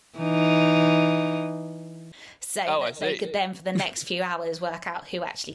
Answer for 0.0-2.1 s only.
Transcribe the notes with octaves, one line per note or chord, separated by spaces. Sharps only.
E3 D#4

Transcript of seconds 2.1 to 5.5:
So Oh, that they could then, for the next few hours, work out who actually